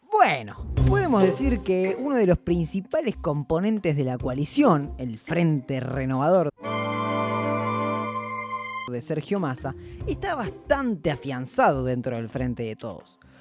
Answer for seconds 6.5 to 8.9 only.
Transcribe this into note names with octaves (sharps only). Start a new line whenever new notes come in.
A2 G3 A3 D4 B4 D5 C6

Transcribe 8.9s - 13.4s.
de Sergio Massa, está bastante afianzado dentro del Frente de Todos.